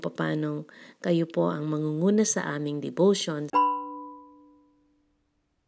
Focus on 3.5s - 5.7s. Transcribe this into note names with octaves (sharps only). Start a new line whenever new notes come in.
D4 B4 B5 C6